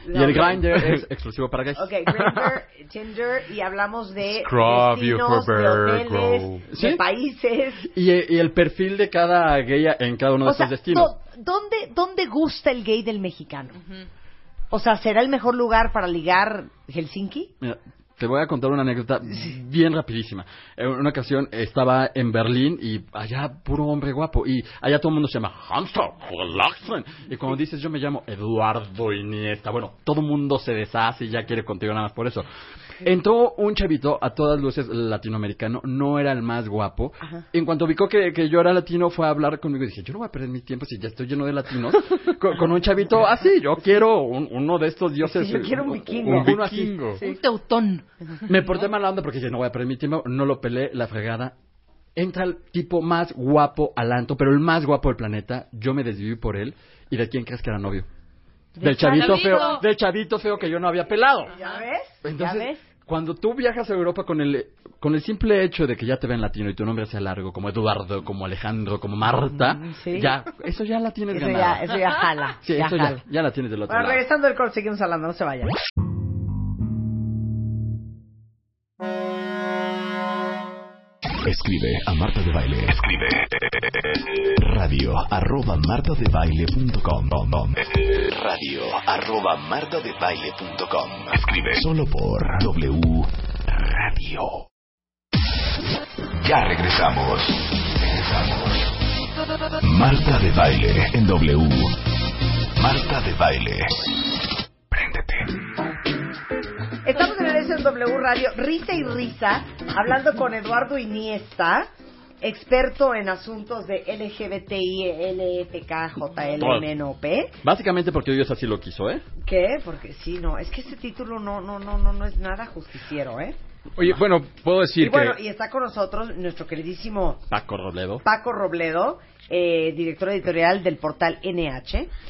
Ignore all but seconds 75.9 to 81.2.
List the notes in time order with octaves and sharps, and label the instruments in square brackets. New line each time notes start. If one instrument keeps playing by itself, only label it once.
[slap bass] F2 G#2 D3 F3
G1
D2 A2 G#3
[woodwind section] F#3 G#3